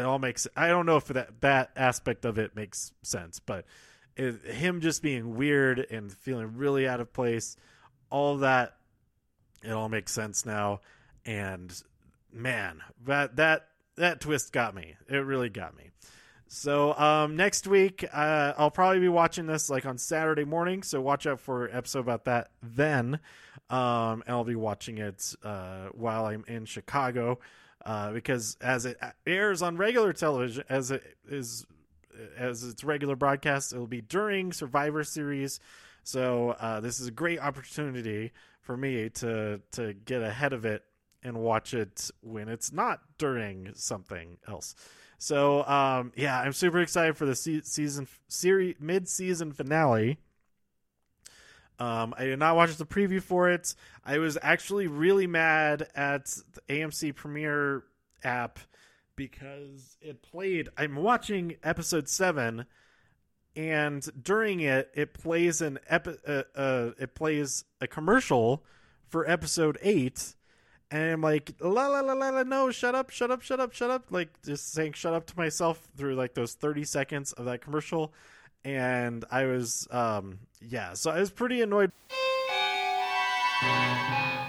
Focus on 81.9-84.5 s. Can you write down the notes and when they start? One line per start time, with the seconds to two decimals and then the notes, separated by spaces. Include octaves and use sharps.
82.10 C5
82.49 G4 F#5 G#5
83.02 A5 B5 C#6 G6
83.62 B2 G4 C#5
84.08 C3 G#5